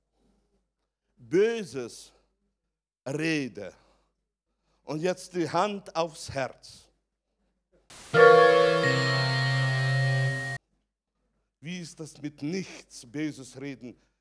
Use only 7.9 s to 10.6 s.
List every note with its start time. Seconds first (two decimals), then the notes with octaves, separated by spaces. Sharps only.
8.14 E3 A#4 B4 C#5 D5 F5
8.83 C3 A#6